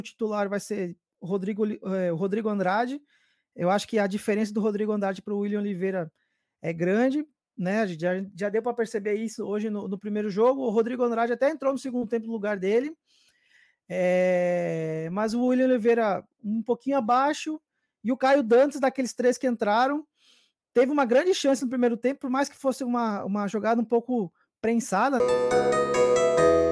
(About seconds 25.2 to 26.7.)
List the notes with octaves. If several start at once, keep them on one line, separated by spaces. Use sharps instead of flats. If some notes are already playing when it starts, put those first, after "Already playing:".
Already playing: C#2 B2
A5
C#2 F#5
D#5
B2 C#5
E5
E2 D#5